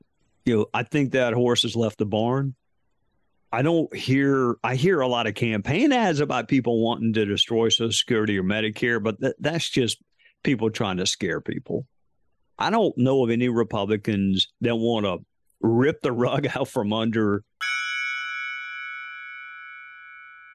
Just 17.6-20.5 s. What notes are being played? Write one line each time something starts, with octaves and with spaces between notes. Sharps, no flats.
E6 F#6 G#6 C#7 D7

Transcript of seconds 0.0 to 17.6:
you know, I think that horse has left the barn. I don't hear. I hear a lot of campaign ads about people wanting to destroy Social Security or Medicare, but th- that's just people trying to scare people. I don't know of any Republicans that want to rip the rug out from under